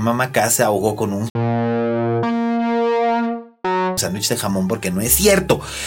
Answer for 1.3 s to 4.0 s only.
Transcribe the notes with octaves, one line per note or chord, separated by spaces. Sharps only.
A#2
A#3
F#3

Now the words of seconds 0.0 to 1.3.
Mama Cass se ahogó con un